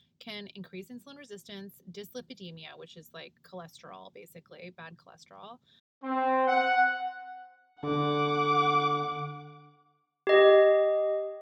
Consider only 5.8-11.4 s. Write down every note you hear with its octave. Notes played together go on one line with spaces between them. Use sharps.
C4
F#5
D3 F#5 D6
G4 D#5